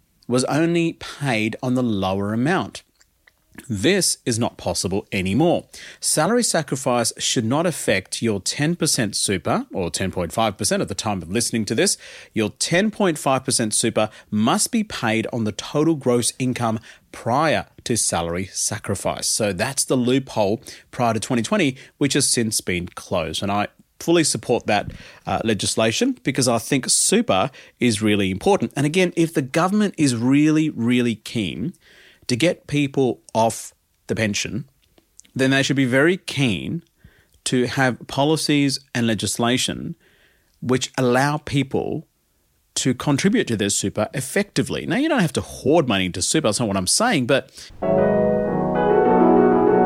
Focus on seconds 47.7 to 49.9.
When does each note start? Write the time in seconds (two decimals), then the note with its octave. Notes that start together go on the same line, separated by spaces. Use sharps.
47.82 G#1 G#2 F#3 C#5 E5
47.97 B4 D#5
48.44 E2 D#3 F#3
48.75 G#4 B4
48.89 F#4 A4
49.05 B1 B2 F#3 F#4 A4
49.20 E4 G#4
49.36 F#4
49.51 E4 G#4
49.67 B2 F#3 F#4 A4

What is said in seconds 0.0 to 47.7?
was only paid on the lower amount. This is not possible anymore. Salary sacrifice should not affect your 10% super, or 10.5% at the time of listening to this. Your 10.5% super must be paid on the total gross income prior to salary sacrifice. So that's the loophole prior to 2020, which has since been closed. And I fully support that uh, legislation because I think super is really important. And again, if the government is really, really keen to get people off the pension, then they should be very keen to have policies and legislation which allow people to contribute to their super effectively. Now, you don't have to hoard money into super, that's not what I'm saying, but